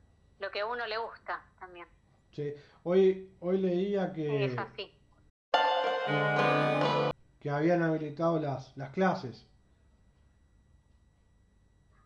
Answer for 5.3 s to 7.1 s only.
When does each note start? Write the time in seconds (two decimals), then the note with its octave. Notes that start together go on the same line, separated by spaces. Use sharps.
5.54 C5 F5 F#5 A5
5.84 A#4 F#5
6.07 D3 G#3
6.36 F2 G#3 B3 G4 D5
6.81 F3 A3 B4